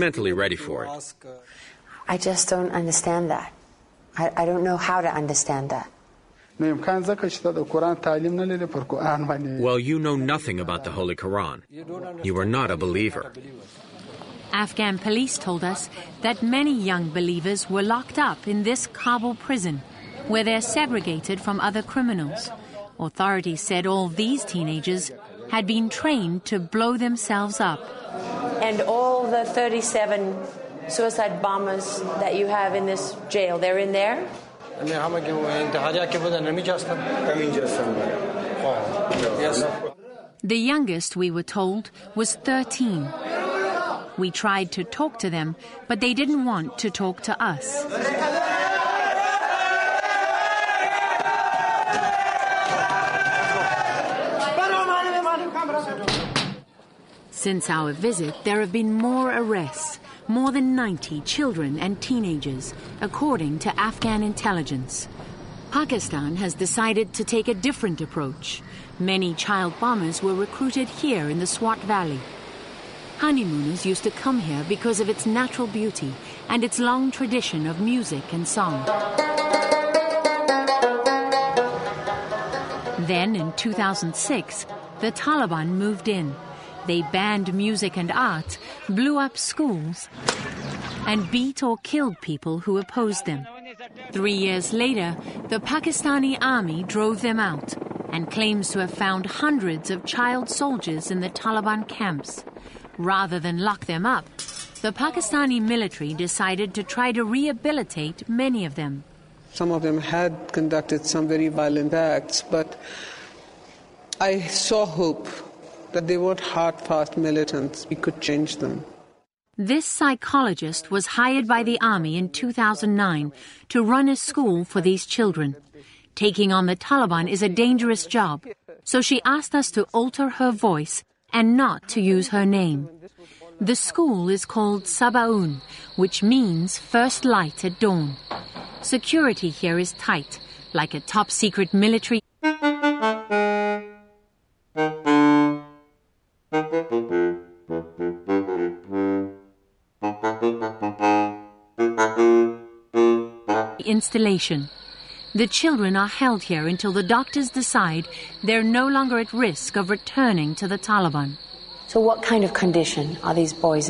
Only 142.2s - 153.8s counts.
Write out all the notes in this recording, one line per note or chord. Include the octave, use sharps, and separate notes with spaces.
D#4
D4
D4
A3
G#3
D#3
D3
D#3
E3
A#2
F2
E2
F2
G2
F#2
F2
G2
G#2
A2
A#2
A2
G#2
G#2
A#2
A2
A#2
A#2
G#2
A2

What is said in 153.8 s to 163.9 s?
installation. The children are held here until the doctors decide they're no longer at risk of returning to the Taliban. So, what kind of condition are these boys